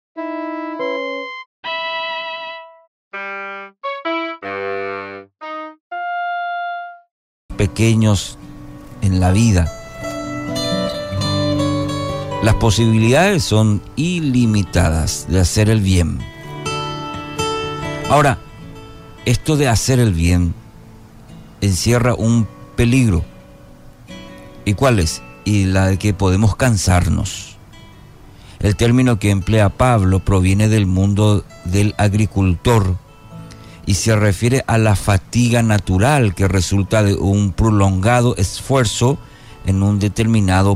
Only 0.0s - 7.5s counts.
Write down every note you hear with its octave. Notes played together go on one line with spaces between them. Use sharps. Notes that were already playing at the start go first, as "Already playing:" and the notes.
D#4 E4 E5
C#4 B4 C6
E5 B5
G3
C#5
E4
G2
D#4
F5